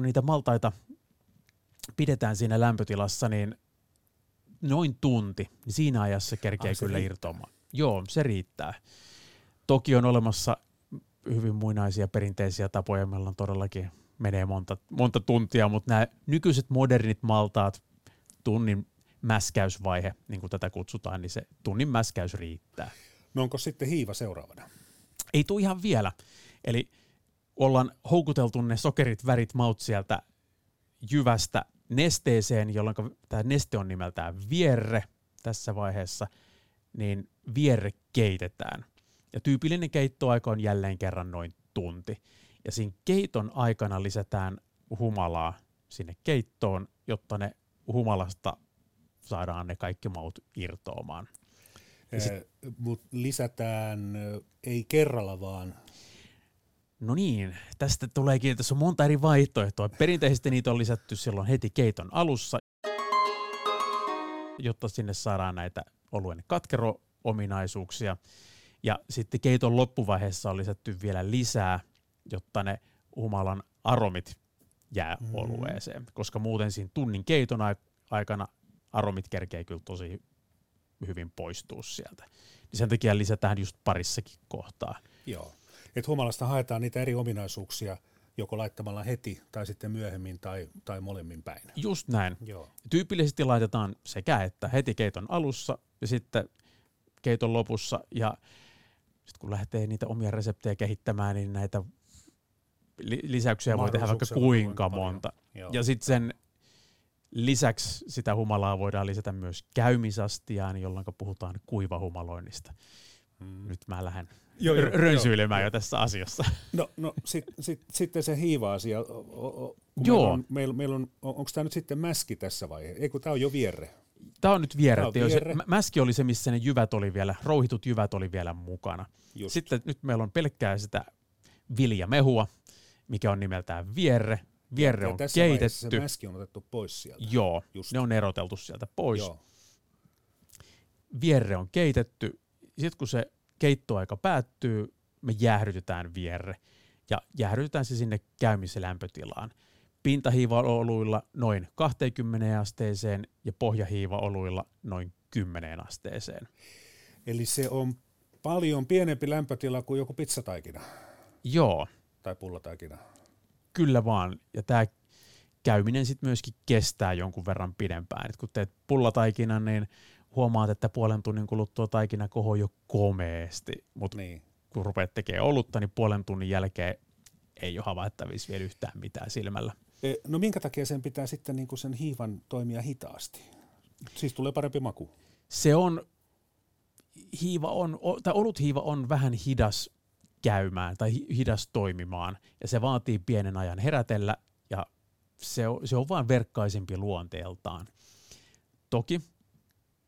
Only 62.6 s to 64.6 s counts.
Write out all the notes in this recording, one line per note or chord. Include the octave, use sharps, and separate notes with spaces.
G#4 D#5 D#6
C#6
C6
G#4 C#5 C6
C#6
G#4 C5 D#5 D#6
C#6
C6
D#4 F#4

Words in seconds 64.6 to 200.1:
jotta sinne saadaan näitä oluen katkero-ominaisuuksia. Ja sitten keiton loppuvaiheessa on lisätty vielä lisää, jotta ne humalan aromit jää mm. olueeseen, koska muuten siinä tunnin keiton aikana aromit kerkee kyllä tosi hyvin poistua sieltä. Niin sen takia lisätään just parissakin kohtaa. Joo, että humalasta haetaan niitä eri ominaisuuksia joko laittamalla heti tai sitten myöhemmin tai, tai molemmin päin. Just näin. Joo. Tyypillisesti laitetaan sekä että heti keiton alussa ja sitten keiton lopussa ja sitten kun lähtee niitä omia reseptejä kehittämään, niin näitä lisäyksiä voi tehdä vaikka kuinka monta. Ja sitten sen lisäksi sitä humalaa voidaan lisätä myös käymisastiaan, jolloin puhutaan kuivahumaloinnista. Hmm. Nyt mä lähden jo, jo, rönsyilemään jo. jo tässä asiassa. No, no sit, sit, sitten se hiiva-asia. Joo. Meillä on, meil on, onko tämä nyt sitten mäski tässä vaiheessa? Eikö tämä on jo vierre? Tämä on nyt on vierre. mäski oli se, missä ne jyvät oli vielä, rouhitut jyvät oli vielä mukana. Just. Sitten nyt meillä on pelkkää sitä viljamehua, mikä on nimeltään vierre. Vierre ja on tässä keitetty. se mäski on otettu pois sieltä. Joo, Just. ne on eroteltu sieltä pois. Joo. Vierre on keitetty. Sitten kun se keittoaika päättyy, me jäähdytetään vierre. Ja jäähdytetään se sinne käymislämpötilaan. Pintahiivaoluilla noin 20 asteeseen ja pohjahiivaoluilla noin 10 asteeseen. Eli se on paljon pienempi lämpötila kuin joku pizzataikina Joo, tai pullataikina. kyllä vaan. Ja tämä käyminen sitten myöskin kestää jonkun verran pidempään. Et kun teet pullataikinan, niin huomaat, että puolen tunnin kuluttua taikina kohoo jo komeesti. Mutta Niin. kun rupeat tekemään olutta, niin puolen tunnin jälkeen ei ole havaittavissa vielä yhtään mitään silmällä. E, No minkä takia sen pitää sitten niin kuin sen hiivan toimia hitaasti? Siis tulee parempi maku. Se on, hiiva on, tai oluthiiva on vähän hidas käymään tai hi- hidas toimimaan ja se vaatii pienen ajan herätellä ja se on, se on vaan verkkaisempi luonteeltaan. Toki